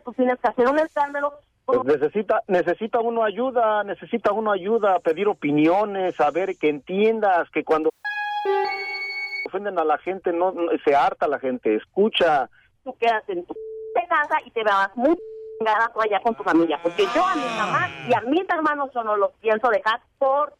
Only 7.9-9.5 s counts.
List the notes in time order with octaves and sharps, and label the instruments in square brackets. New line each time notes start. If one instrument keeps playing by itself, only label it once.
[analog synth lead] G#5
G4
C#7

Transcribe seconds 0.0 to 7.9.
y tú tienes que hacer un escándalo. Pues necesita, necesita uno ayuda, necesita uno ayuda, pedir opiniones, saber que entiendas que cuando